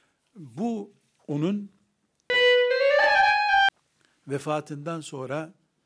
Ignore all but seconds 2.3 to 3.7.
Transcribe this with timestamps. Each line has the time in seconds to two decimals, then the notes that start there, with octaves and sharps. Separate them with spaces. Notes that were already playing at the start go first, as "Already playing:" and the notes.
Already playing: B4
2.71 C5
2.80 C#5
2.90 D5
3.00 A5
3.07 G#5
3.15 G5
3.23 G#5
3.49 G5